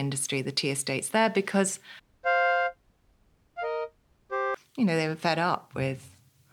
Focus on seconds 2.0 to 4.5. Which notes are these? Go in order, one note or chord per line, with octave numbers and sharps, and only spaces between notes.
C5 F5
F5
A#4 D#5
G4 C5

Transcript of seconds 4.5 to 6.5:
you know, they were fed up with